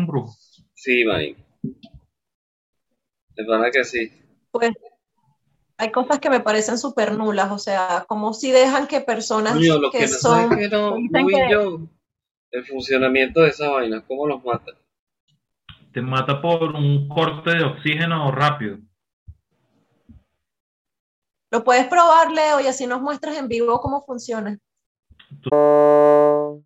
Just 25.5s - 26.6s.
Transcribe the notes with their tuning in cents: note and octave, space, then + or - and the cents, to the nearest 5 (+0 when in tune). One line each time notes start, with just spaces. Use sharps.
D3 +10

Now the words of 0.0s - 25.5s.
un brujo. Sí, man. De verdad que sí. pues hay cosas que me parecen súper nulas, o sea, como si dejan que personas lo que, que no son... que no, que- yo, el funcionamiento de esa vaina, cómo los mata. Te mata por un corte de oxígeno rápido. Lo puedes probar, Leo, y así nos muestras en vivo cómo funciona. Tú